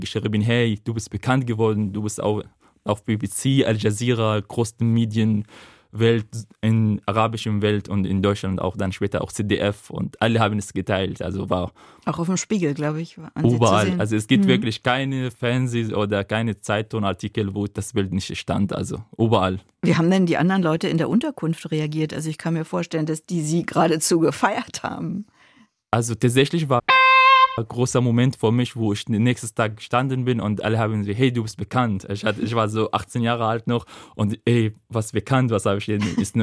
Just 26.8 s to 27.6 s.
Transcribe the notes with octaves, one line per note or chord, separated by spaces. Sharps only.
C5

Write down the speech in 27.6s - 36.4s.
ein großer Moment für mich, wo ich den nächsten Tag gestanden bin und alle haben gesagt, hey, du bist bekannt. Ich, hatte, ich war so 18 Jahre alt noch und ey, was bekannt, was habe ich denn, ist